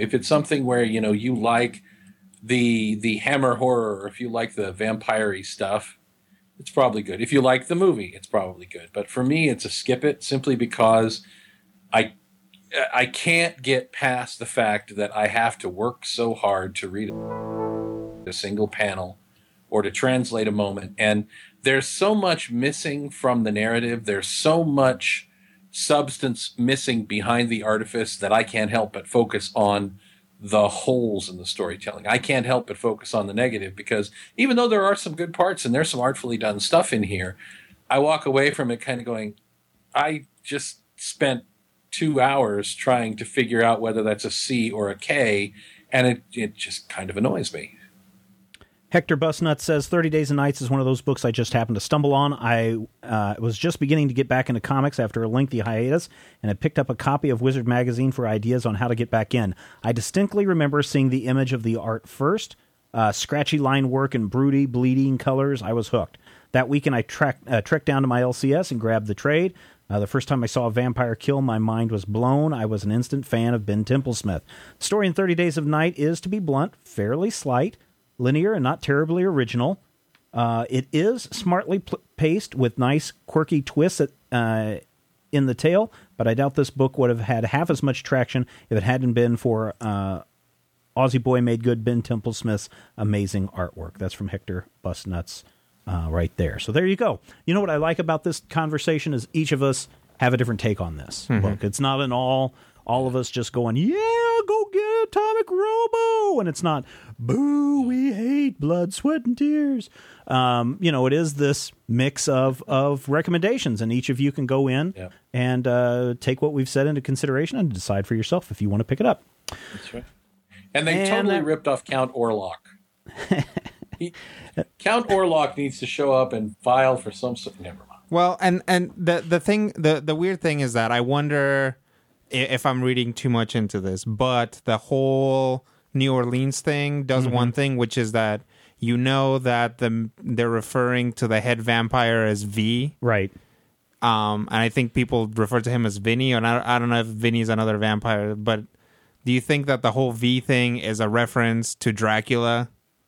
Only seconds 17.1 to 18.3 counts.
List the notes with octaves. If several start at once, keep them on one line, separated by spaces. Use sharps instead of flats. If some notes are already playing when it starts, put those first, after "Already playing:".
Already playing: A2 E3 A3
B4
A4